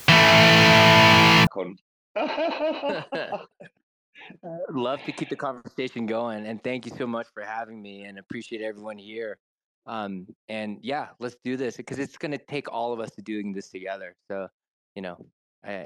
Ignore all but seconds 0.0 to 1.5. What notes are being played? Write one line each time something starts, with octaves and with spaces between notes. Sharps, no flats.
E3 A3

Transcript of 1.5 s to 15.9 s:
cunt. Love to keep the conversation going. And thank you so much for having me and appreciate everyone here. Um, and yeah, let's do this because it's going to take all of us to doing this together. So, you know, I,